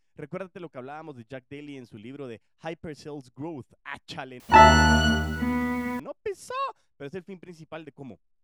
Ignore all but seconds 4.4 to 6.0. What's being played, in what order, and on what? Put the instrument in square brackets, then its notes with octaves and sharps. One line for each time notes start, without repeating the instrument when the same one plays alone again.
[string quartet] D#2 F#6 [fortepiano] E5 A5 A#5
[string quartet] B3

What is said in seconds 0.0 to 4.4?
Recuérdate lo que hablábamos de Jack Daly en su libro de Hyper Sales Growth. ¡Ah, chale!